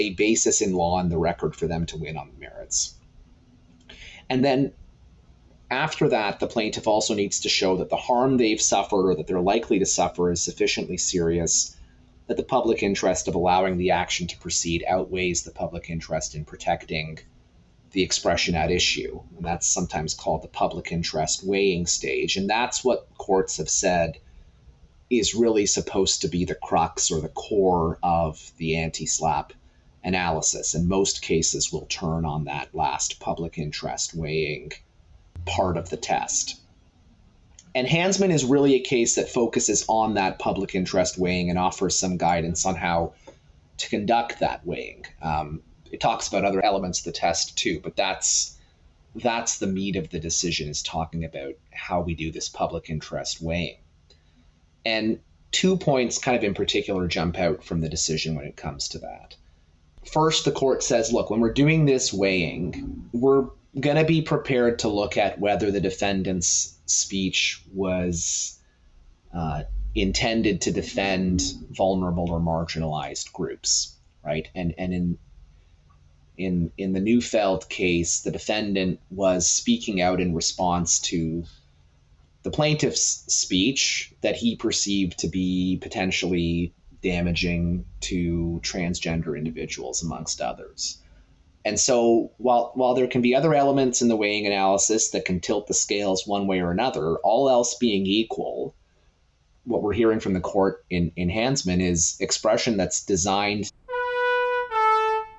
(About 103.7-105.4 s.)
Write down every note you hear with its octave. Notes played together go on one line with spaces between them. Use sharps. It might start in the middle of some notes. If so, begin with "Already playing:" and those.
B4
A4